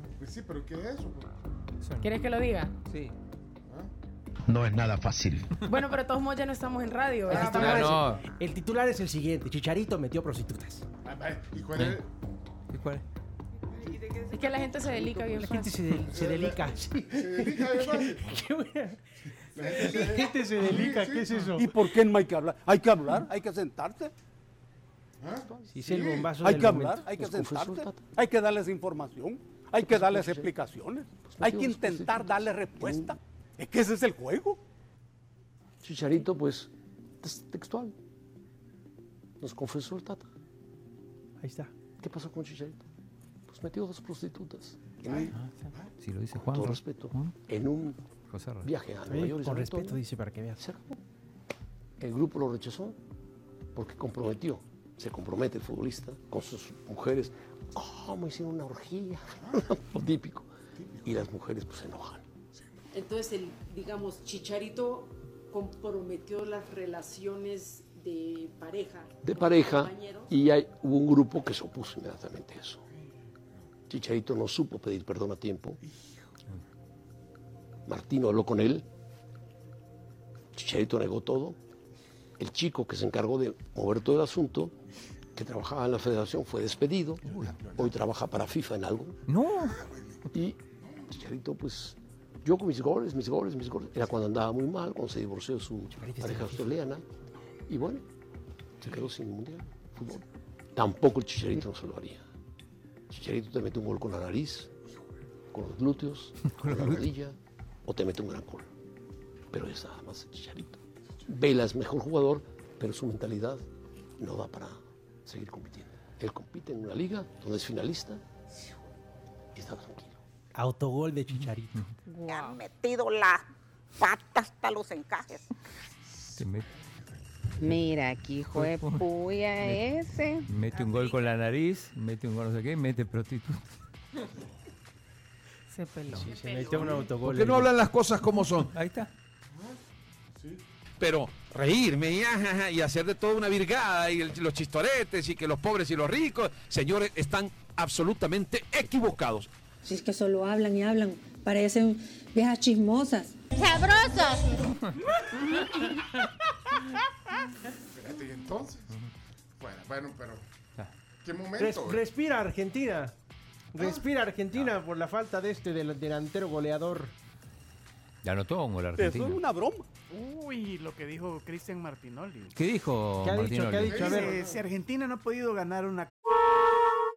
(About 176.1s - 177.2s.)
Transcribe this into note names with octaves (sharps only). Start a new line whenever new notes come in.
A4 A#4 A#5 C#6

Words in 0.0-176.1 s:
pues sí, pero ¿qué es eso? ¿Quieres que lo diga? Sí. No es nada fácil. Bueno, pero de todos modos ya no estamos en radio. El ¿verdad? titular, no. es, el titular es el siguiente: Chicharito metió prostitutas. ¿Y cuál es? ¿Y cuál es? Es que la gente se delica bien La gente se, de- se delica. sí. Se. Qué buena. La gente se delica, Sí, ¿qué es sí. eso? ¿Y por qué no hay que hablar? Hay que hablar, hay que sentarse. ¿Ah? Sí, es el bombazo Hay del que momento. hablar, hay que Los el Tata. Hay que darles información. Hay que darles explicaciones. Hay que intentar prostitutas. darle respuesta. Es que ese es el juego. Chicharito, pues, es textual. Nos confesó el Tata. Ahí está. ¿Qué pasó con Chicharito? Pues metió dos prostitutas. En un, Si lo dice con Juan. todo Ro- respeto, ¿Mm? en un José viaje a Nueva York. con respeto, dice para que veas. Se acabó. El grupo lo rechazó porque comprometió, se compromete el futbolista con sus mujeres. ¿Cómo hicieron una orgía? Lo típico. Y las mujeres pues se enojan. Entonces, el, digamos, Chicharito comprometió las relaciones de pareja. De pareja y hay, hubo un grupo que se opuso inmediatamente a eso. Chicharito no supo pedir perdón a tiempo. Martino habló con él. Chicharito negó todo. El chico que se encargó de mover todo el asunto, que trabajaba en la federación, fue despedido. Hoy trabaja para FIFA en algo. No. Y Chicharito, pues, yo con mis goles, mis goles, mis goles. Era cuando andaba muy mal, cuando se divorció su pareja australiana. Y bueno, se quedó sin mundial, fútbol. Tampoco el Chicharito no se lo haría. Chicharito te mete un gol con la nariz, con los glúteos, con la rodilla, o te mete un gran gol. Pero es nada más el Chicharito. Vela es mejor jugador, pero su mentalidad no da para seguir compitiendo. Él compite en una liga donde es finalista y está tranquilo. Autogol de Chicharito. Me han metido las patas hasta los encajes. Met- Mira, aquí hijo de puya ese. mete un gol con la nariz, mete un gol no sé qué, mete prostituta. Se peló. Sí, se metió un autogol. ¿Por qué no hablan las cosas como son? Ahí está. Pero reírme y, ajaja, y hacer de toda una virgada y el- los chistoretes y que los pobres y los ricos, señores, están absolutamente equivocados. Si es que solo hablan y hablan, parecen viejas chismosas. ¡Sabrosos! Espérate, ¿y entonces? Bueno, bueno, pero. ¿Qué Res- momento? respira Argentina. Respira Argentina por la falta de este del delantero goleador. Ya anotó un gol Eso es una broma. Uy, lo que dijo Cristian Martinoli. ¿Qué dijo ¿Qué ha dicho? Martinoli? ¿Qué ha dicho? A ver. Si Argentina no ha podido ganar una